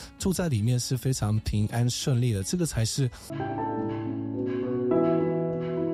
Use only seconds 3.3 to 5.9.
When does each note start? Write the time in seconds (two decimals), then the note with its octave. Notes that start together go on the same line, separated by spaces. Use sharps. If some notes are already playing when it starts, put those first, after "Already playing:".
Already playing: A2 C#3 E4 E5
3.40 G4 G5
3.48 D4
3.58 A4 A5
3.77 A2
4.06 C#4
4.34 B2
4.63 B2
4.91 E3 E4 E5
5.19 E3
5.49 B2
5.77 E4